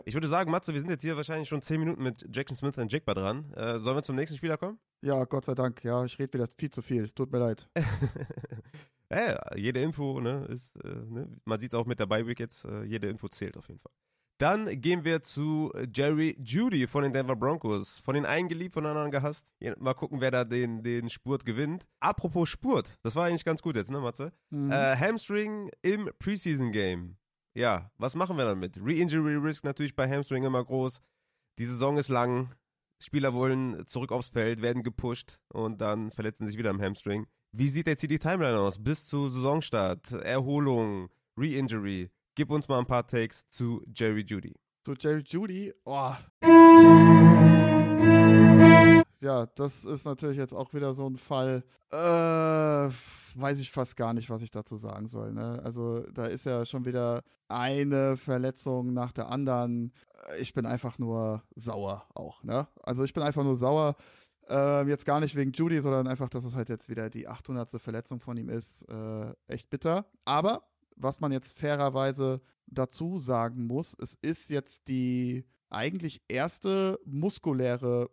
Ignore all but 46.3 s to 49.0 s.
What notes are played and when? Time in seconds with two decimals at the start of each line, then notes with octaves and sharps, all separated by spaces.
46.45 E4
46.75 A2
46.80 E3
47.36 D#4
48.00 A2 E3 E4
48.61 E4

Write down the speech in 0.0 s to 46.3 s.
Ich würde sagen, Matze, wir sind jetzt hier wahrscheinlich schon 10 Minuten mit Jackson Smith und Jigba dran. Äh, sollen wir zum nächsten Spieler kommen? Ja, Gott sei Dank. Ja, ich rede wieder viel zu viel. Tut mir leid. ja, jede Info, ne, ist, äh, ne? man sieht auch mit der Bye-Week jetzt, äh, jede Info zählt auf jeden Fall. Dann gehen wir zu Jerry Judy von den Denver Broncos. Von den einen geliebt, von den anderen gehasst. Mal gucken, wer da den, den Spurt gewinnt. Apropos Spurt, das war eigentlich ganz gut jetzt, ne, Matze? Mhm. Äh, Hamstring im Preseason-Game. Ja, was machen wir damit? Re-Injury-Risk natürlich bei Hamstring immer groß. Die Saison ist lang. Spieler wollen zurück aufs Feld, werden gepusht und dann verletzen sich wieder am Hamstring. Wie sieht jetzt hier die Timeline aus? Bis zu Saisonstart, Erholung, Re-Injury. Gib uns mal ein paar Takes zu Jerry Judy. Zu Jerry Judy, oh,